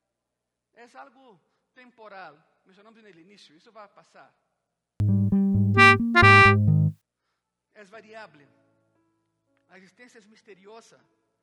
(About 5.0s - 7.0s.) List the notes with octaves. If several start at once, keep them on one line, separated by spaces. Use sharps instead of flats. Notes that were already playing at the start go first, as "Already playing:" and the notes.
Already playing: G#2
G3
G3
G#2
A#3 G4
A#3
F4
G#2 G4
G#2
D#3